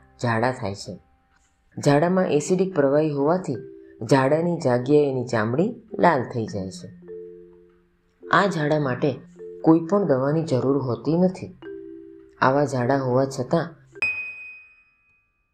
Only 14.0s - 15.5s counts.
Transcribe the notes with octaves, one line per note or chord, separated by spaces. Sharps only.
D#7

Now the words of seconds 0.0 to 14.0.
ઝાડા થાય છે. ઝાડામાં એસિડિક પ્રવાહી હોવાથી ઝાડાની જગ્યાએ એની ચામડી લાલ થઈ જાય છે. આ ઝાડા માટે કોઈ પણ દવાની જરૂર હોતી નથી. આવા ઝાડા હોવા છતાં